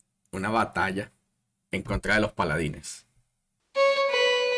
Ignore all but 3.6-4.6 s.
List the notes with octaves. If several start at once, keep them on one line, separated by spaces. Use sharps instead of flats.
C#5
B4